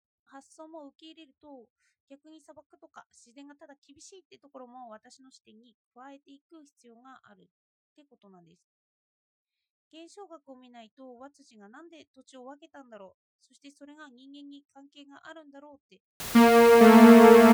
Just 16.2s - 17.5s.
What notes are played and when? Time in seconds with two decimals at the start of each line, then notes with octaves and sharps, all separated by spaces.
16.35 A#3
16.81 A3